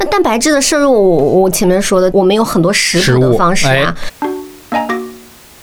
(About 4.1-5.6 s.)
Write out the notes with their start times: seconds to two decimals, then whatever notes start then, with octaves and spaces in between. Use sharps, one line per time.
4.22 D4 F#4
4.72 A#3 D4 D#5 G#5 A#5
4.89 A#3 F#4 D6 A#6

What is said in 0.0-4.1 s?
那蛋白质的摄入，我我前面说的，我们有很多食补的方式哎啊，